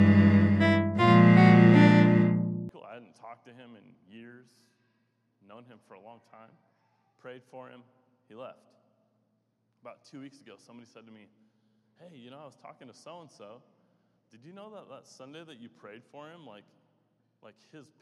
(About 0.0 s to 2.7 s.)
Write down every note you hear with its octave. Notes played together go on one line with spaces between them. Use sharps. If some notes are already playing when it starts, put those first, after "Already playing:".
Already playing: G2 E3 G#3
E4
A#2 F3 G#3 F4
F#4
D4